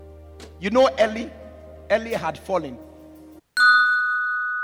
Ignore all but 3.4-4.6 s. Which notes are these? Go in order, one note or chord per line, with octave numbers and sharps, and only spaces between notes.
D#6 F#6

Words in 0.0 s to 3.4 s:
You know, Eli, Eli had fallen.